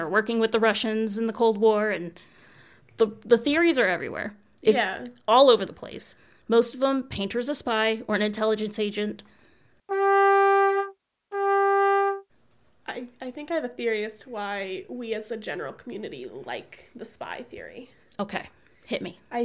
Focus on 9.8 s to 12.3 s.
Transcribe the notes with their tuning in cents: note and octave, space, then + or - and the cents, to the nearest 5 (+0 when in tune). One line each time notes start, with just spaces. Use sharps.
G4 +10
G4 +20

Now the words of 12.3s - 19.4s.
I, I think I have a theory as to why we as the general community like the spy theory. Okay, hit me. I